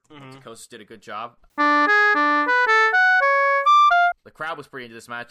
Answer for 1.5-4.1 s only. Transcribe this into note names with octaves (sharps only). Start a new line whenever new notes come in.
D4
G#4
D4
B4
A4
F#5
C#5
D6
F5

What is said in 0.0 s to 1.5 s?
Mhm. Psychosis did a good job.